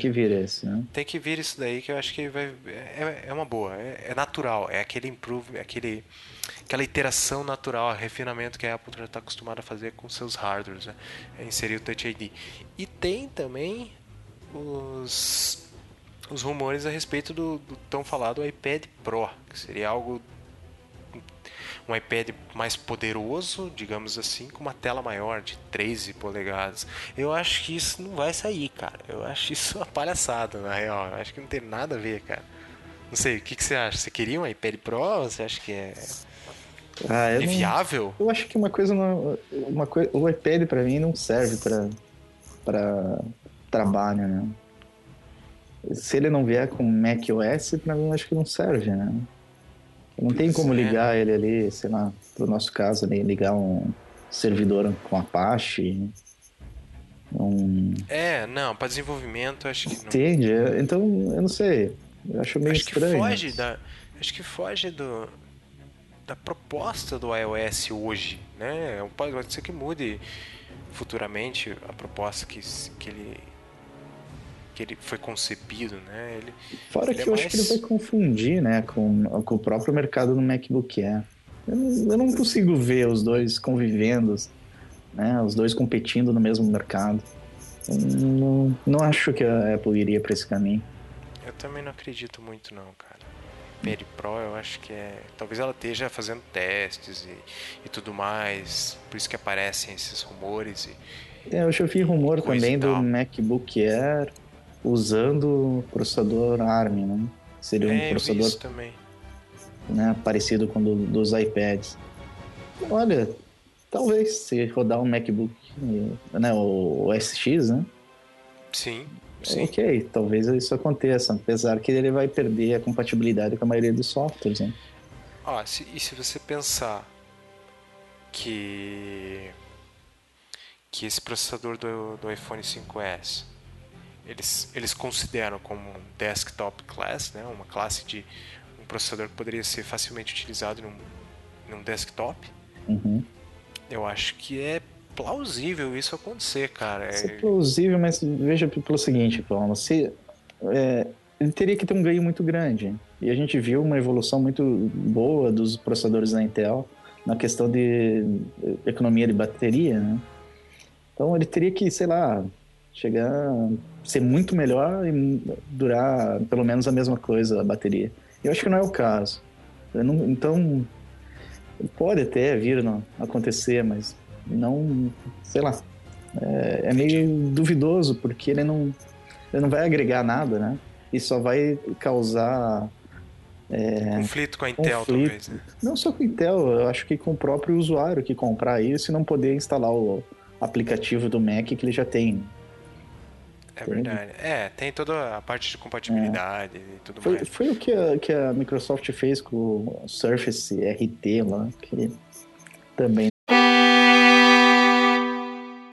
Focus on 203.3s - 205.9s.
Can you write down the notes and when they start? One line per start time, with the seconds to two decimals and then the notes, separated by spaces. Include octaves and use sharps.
203.50 B3 G4